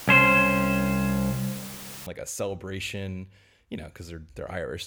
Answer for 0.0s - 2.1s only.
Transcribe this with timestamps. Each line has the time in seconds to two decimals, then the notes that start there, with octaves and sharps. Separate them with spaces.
0.08 C2 C#4 C5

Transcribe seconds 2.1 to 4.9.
like a celebration. You know, because they're they're Irish,